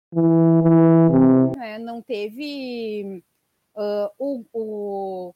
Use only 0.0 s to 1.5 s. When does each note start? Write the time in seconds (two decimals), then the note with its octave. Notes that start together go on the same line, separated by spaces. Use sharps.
0.15 E3
0.63 E3
1.10 C3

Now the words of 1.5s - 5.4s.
né, não teve Uh, o, o,